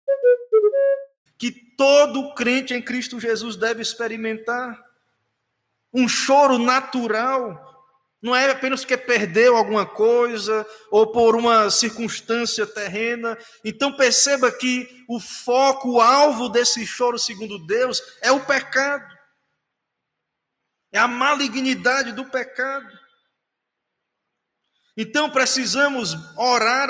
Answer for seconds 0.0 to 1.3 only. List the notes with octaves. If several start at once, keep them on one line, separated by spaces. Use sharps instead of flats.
C#5
B4
A4
G#4
C#5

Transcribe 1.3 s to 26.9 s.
que todo crente em Cristo Jesus deve experimentar. Um choro natural, não é apenas porque perdeu alguma coisa ou por uma circunstância terrena. Então perceba que o foco, o alvo desse choro, segundo Deus, é o pecado. É a malignidade do pecado. Então precisamos orar